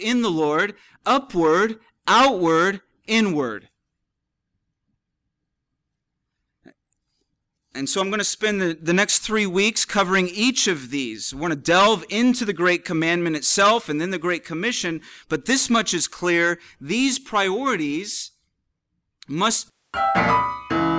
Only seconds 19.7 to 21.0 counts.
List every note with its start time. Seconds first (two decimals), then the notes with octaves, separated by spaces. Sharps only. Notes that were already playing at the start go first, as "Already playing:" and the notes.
19.94 E5 G5 F6
20.15 C2 F2 A#2 F5 B6 C#7
20.28 B5 D6 D#6
20.70 C#2 E3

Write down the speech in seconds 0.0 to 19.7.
in the Lord, upward, outward, inward. And so I'm going to spend the, the next three weeks covering each of these. I want to delve into the Great Commandment itself and then the Great Commission, but this much is clear. These priorities must